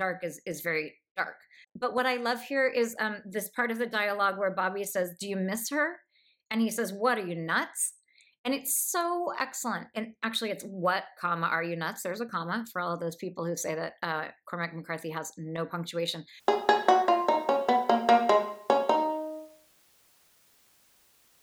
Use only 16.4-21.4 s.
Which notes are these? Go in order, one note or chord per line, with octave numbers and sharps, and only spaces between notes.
G#4
G#4
F#4
F4
D#4
C#4
B3
A#3
A#3
G#3
C#4
D#4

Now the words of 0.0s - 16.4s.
dark is, is very dark. But what I love here is um, this part of the dialogue where Bobby says, Do you miss her? And he says, What are you nuts? And it's so excellent. And actually, it's what, comma, are you nuts? There's a comma for all of those people who say that uh, Cormac McCarthy has no punctuation.